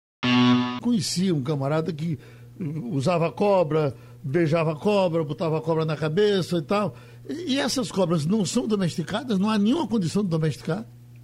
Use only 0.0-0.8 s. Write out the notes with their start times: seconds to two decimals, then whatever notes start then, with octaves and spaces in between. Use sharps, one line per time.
0.24 B2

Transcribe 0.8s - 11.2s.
conhecia um camarada que usava cobra, beijava cobra, botava cobra na cabeça e tal. E, essas cobras não são domesticadas? Não há nenhuma condição de domesticar?